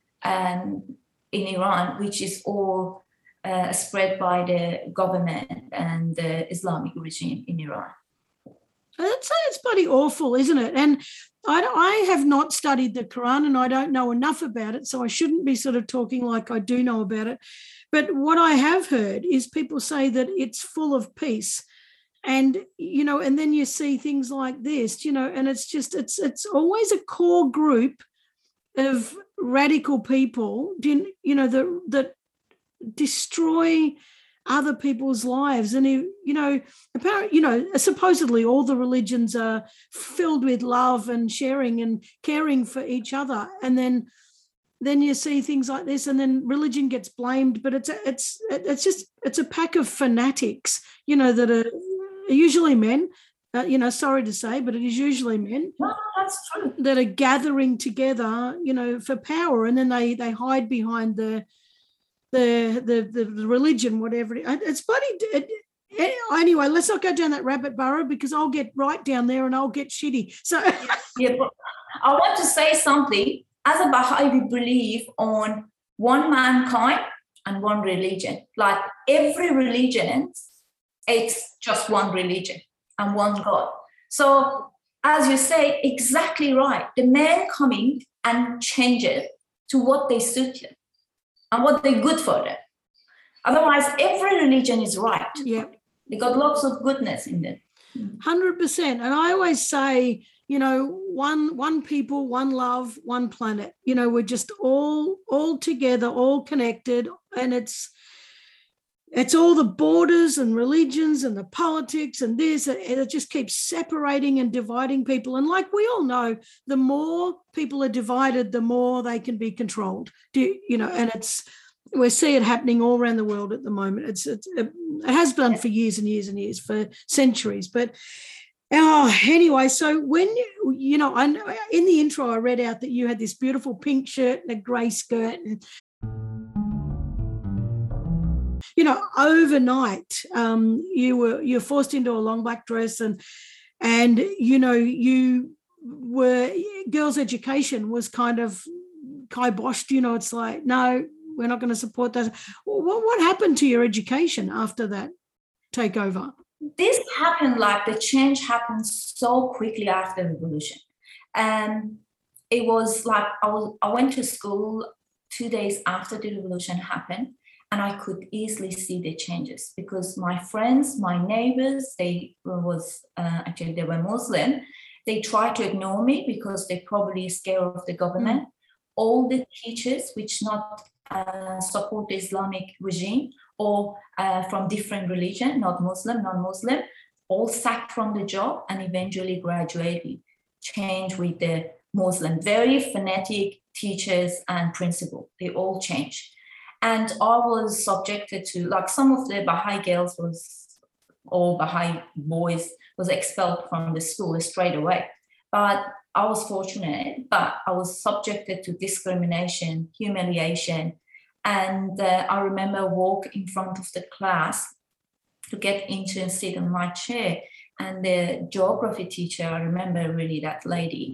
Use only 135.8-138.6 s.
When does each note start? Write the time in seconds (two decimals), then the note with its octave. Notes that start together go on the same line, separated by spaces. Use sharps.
136.03 A2
136.56 G#3
136.71 D2
136.90 F#1
137.19 A2
137.44 G2
137.57 A#2
137.90 D1
138.05 E3
138.23 B1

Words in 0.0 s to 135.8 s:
um, in Iran, which is all uh, spread by the government and the Islamic regime in Iran. That's it's bloody awful, isn't it? And I, I have not studied the Quran and I don't know enough about it, so I shouldn't be sort of talking like I do know about it. But what I have heard is people say that it's full of peace. And you know, and then you see things like this, you know, and it's just it's it's always a core group of radical people, didn't you know, that that destroy other people's lives. And you know apparently you know supposedly all the religions are filled with love and sharing and caring for each other. And then then you see things like this and then religion gets blamed but it's it's it's just it's a pack of fanatics you know that are usually men uh, you know sorry to say but it is usually men no, that's true. that are gathering together you know for power. And then they they hide behind the the the the religion, whatever. It, it's funny. It, anyway, let's not go down that rabbit burrow because I'll get right down there and I'll get shitty. So yeah, I want to say something. As a Baha'i, we believe on one mankind and one religion. Like every religion, it's just one religion and one God. So as you say, exactly right. The man coming and change it to what they suit him and what they're good for them. Otherwise, every religion is right. Yeah. They got lots of goodness in them. Hundred percent. And I always say, you know, one one people, one love, one planet. You know, we're just all all together, all connected, and it's it's all the borders and religions and the politics and this and it just keeps separating and dividing people. And like we all know the more people are divided the more they can be controlled. Do you know and it's we see it happening all around the world at the moment. It's, it's it has been for years and years and years for centuries but Oh, anyway, so when you, know, I in the intro I read out that you had this beautiful pink shirt and a grey skirt, and